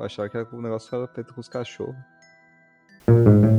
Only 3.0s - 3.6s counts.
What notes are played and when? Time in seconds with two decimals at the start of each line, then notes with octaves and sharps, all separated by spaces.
3.08 A#2
3.26 G#2
3.43 A2